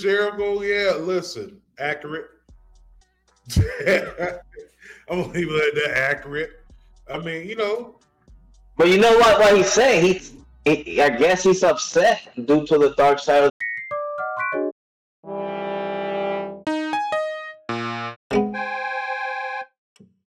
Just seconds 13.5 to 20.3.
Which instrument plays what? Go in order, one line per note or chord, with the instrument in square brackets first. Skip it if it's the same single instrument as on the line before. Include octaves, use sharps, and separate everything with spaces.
[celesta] A#6 B6 C#7
C7
D5 D6
D#5 F#5 D6 F6
C6 C#6 F#6 B6 D7
D4 F#4 G#4 C#5 D#5
[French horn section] F2 E3 G3
[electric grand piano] D#4
G#5
D#5
A#2
[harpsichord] C3 G#3 B3
[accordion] C5 G5 G#5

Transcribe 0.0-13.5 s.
Jericho, yeah, listen, accurate. I'm gonna leave it at that accurate. I mean, you know, But you know what? What he's saying, he's, he, I guess he's upset due to the dark side of